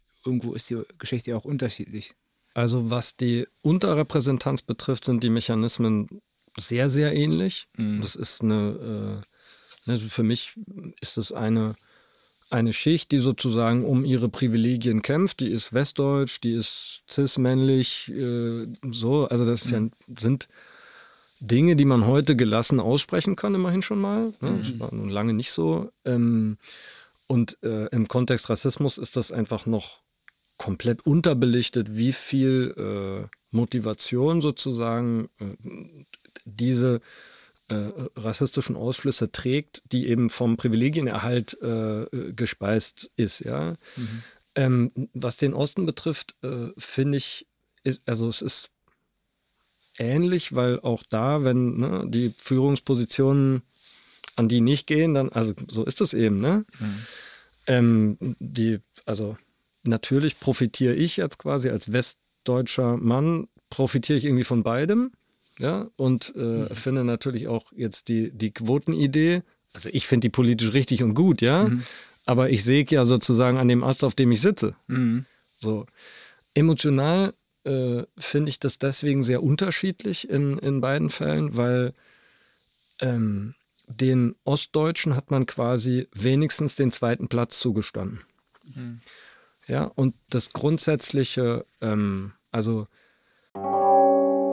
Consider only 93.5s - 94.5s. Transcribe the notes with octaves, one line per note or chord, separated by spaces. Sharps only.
G2
C#4
G3
C#4